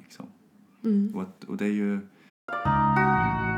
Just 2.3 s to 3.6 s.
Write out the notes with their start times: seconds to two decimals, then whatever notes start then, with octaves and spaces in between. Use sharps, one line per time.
2.48 D5 F5
2.65 C#2 D#4
2.96 F#4
3.20 A1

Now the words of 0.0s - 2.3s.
Liksom. Mm. Och, att, och det är ju